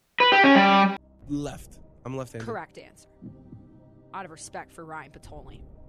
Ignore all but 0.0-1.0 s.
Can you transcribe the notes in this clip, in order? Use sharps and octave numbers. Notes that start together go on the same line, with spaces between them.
B4
G4
C#4
G3